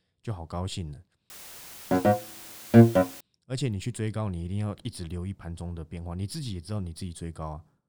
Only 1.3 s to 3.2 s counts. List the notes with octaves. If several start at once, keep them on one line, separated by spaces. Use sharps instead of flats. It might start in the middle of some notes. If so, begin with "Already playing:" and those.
F#2
G#2
A#2
F#2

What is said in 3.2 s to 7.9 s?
而且你去追高，你一定要一直留意盘中的变化。你自己也知道你自己追高啊，